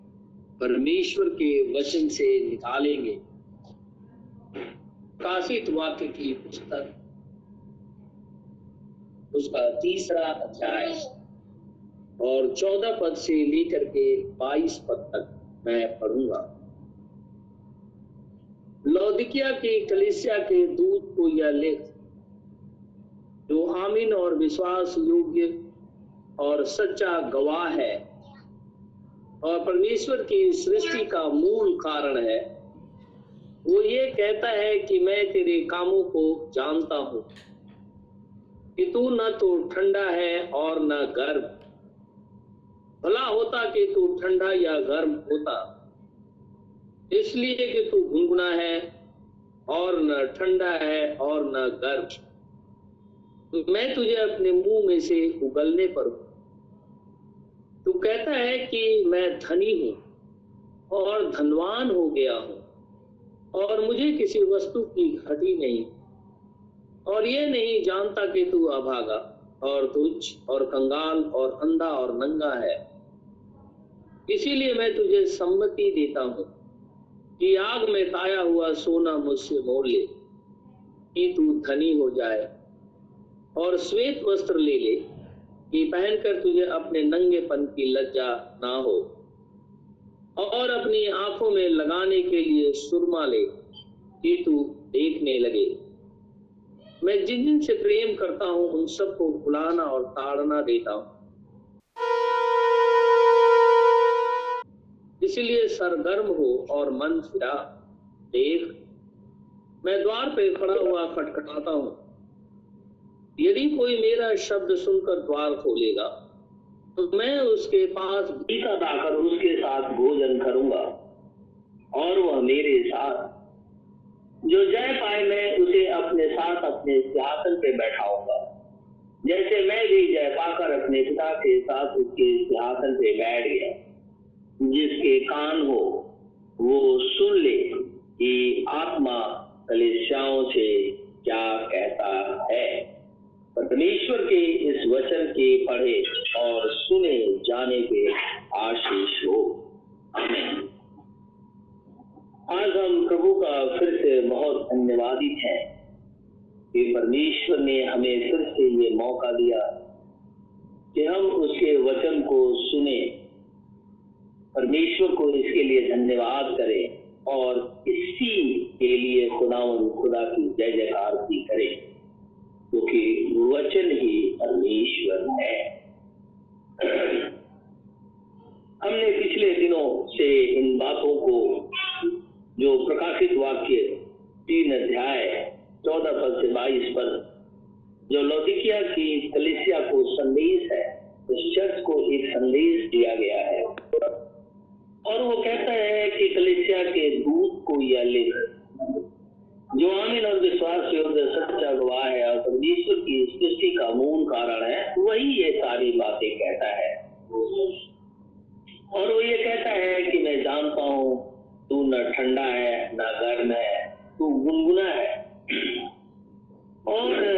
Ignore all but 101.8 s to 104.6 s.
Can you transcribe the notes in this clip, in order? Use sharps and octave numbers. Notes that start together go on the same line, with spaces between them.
A#4 B4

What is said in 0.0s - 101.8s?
परमेश्वर के वचन से निकालेंगे। काशित वाक्य की पुस्तक, उसका तीसरा अध्याय और चौदह पद से लेकर के बाईस पद तक मैं पढ़ूँगा। लौदिकिया की कलिसिया के दूत को यह लेख, जो आमीन और विश्वास योग्य और सच्चा गवाह है और परमेश्वर की सृष्टि का मूल कारण है, वो ये कहता है कि मैं तेरे कामों को जानता हूँ, कि तू न तो ठंडा है और न गर्म। भला होता कि तू ठंडा या गर्म होता, इसलिए कि तू गुनगुना है और न ठंडा है और न गर्म। तो मैं तुझे अपने मुँह में से उगलने पर हूँ। तू कहता है कि मैं धनी हूँ और धनवान हो गया हूँ और मुझे किसी वस्तु की घटी नहीं। और ये नहीं जानता कि तू अभागा और तुच्छ और कंगाल और अंधा और नंगा है। इसीलिए मैं तुझे सम्मति देता हूँ कि आग में ताया हुआ सोना मुझसे मोल ले, कि तू धनी हो जाए और श्वेत वस्त्र ले ले। कि पहनकर तुझे अपने नंगेपन की लज्जा ना हो और अपनी आँखों में लगाने के लिए सुरमा ले कि तू देखने लगे। मैं जिन जिन से प्रेम करता हूँ, उन सबको बुलाना और ताड़ना देता हूँ।